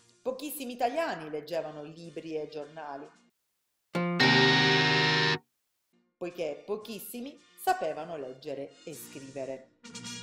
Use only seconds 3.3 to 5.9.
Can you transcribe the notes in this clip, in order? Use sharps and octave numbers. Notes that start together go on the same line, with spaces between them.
F3
D#2 C3 F#4 A#4